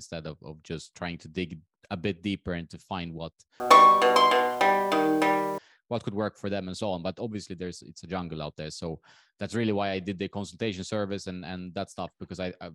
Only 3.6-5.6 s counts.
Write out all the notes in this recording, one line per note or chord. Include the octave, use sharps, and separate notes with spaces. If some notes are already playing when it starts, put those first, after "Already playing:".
Already playing: B2
G3 C#6
B2
C6
B2
G3
D#3
G3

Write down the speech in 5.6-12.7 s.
what could work for them and so on. But obviously there's it's a jungle out there. So that's really why i did the consultation service and and that stuff because i,